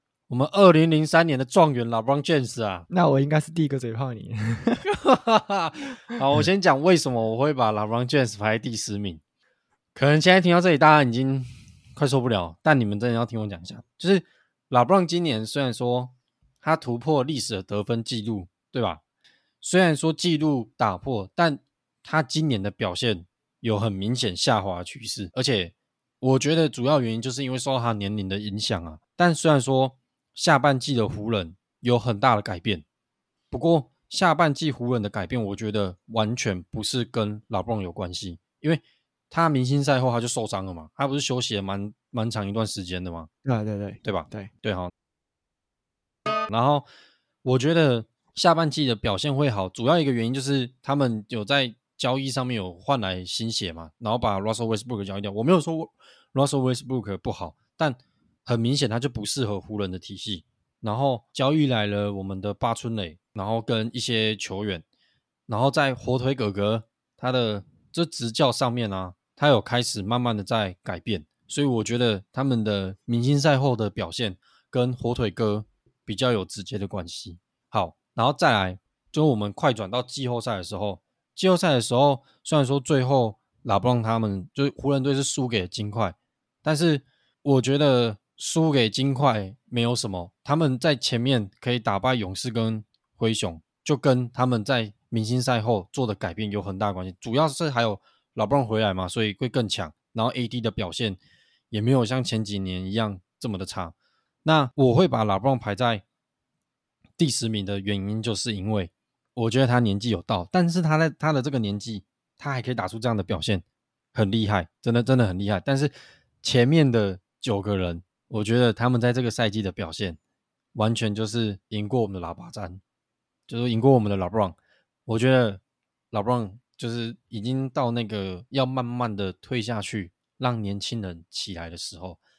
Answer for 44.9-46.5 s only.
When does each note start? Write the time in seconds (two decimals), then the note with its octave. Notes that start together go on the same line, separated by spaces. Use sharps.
46.26 A3 D#5 D#6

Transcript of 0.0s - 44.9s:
我们二零零三年的状元 LeBron James 啊。那我应该是第一个嘴炮你。好，我先讲为什么我会把 LeBron James 排在第十名。可能现在听到这里，大家已经快受不了，但你们真的要听我讲一下，就是 LeBron 今年虽然说 他突破历史的得分记录，对吧？虽然说记录打破，但他今年的表现有很明显下滑趋势，而且我觉得主要原因就是因为受到他年龄的影响啊。但虽然说下半季的湖人有很大的改变，不过下半季湖人的改变，我觉得完全不是跟老布朗有关系，因为他明星赛后他就受伤了嘛，他不是休息了蛮蛮长一段时间的吗？对对对，对吧？对对，好。